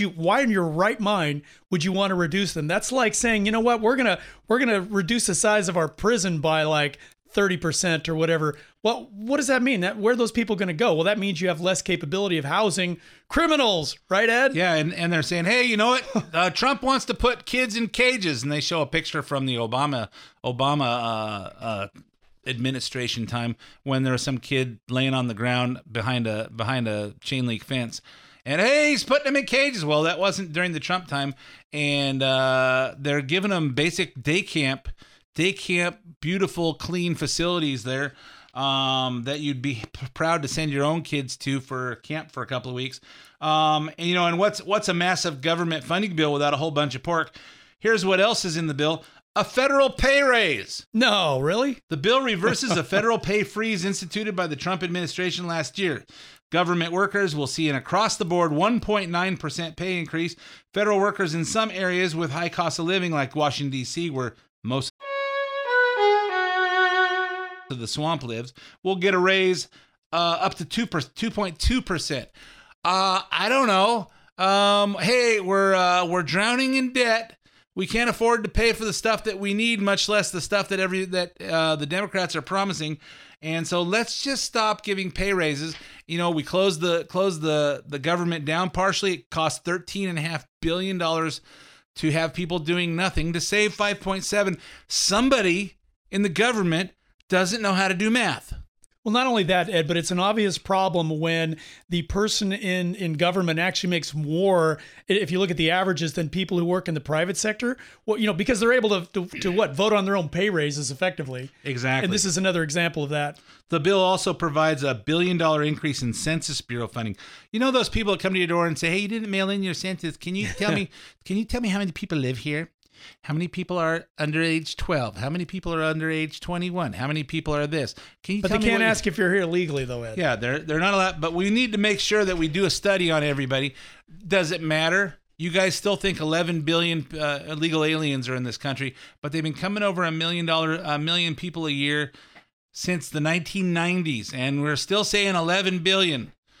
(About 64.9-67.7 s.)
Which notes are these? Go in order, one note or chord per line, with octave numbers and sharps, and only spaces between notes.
C#5
B4
G#4
F#4